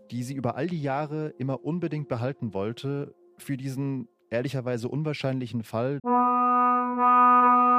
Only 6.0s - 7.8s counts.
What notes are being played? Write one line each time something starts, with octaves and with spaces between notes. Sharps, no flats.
B3
B3
B3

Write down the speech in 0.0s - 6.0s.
die sie über all die Jahre immer unbedingt behalten wollte, für diesen ehrlicherweise unwahrscheinlichen Fall,